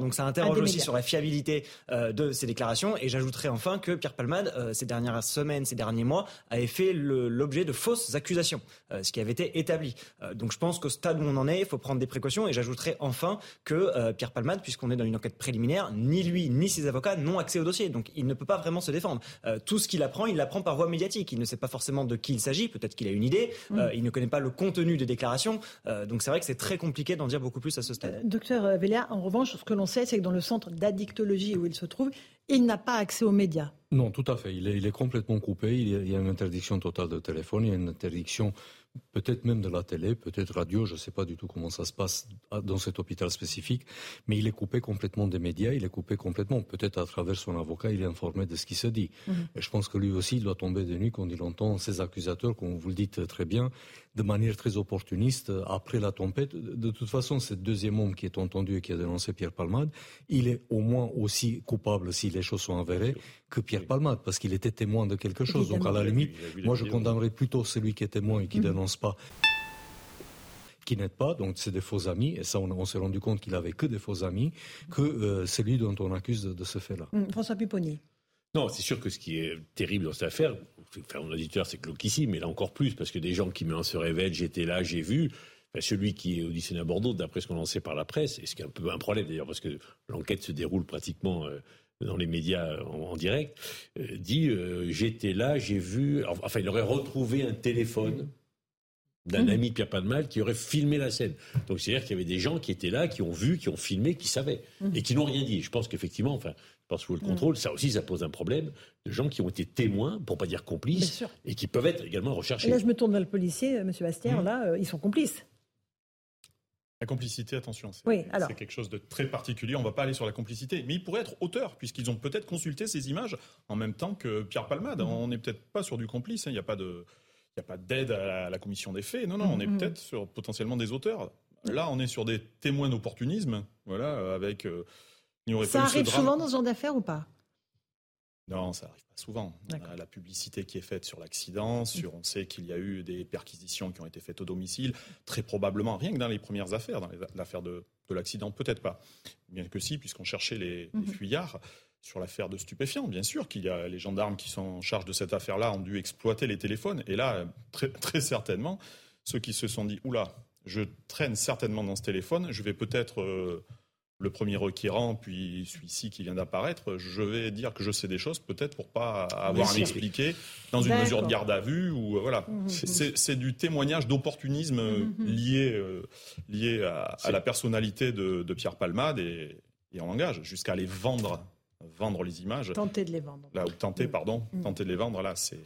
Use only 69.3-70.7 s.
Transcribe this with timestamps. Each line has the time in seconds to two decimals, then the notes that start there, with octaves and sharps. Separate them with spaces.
69.44 A5